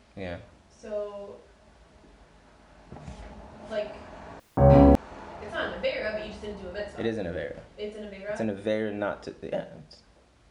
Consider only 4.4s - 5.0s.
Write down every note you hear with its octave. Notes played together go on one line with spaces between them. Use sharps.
C#2 C#5
C#3 G#3 B3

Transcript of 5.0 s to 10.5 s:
it's not an Avera, but you just didn't do a mitzvah. It is an avera. It's an Avera? It's an avera not to. Yeah. It's,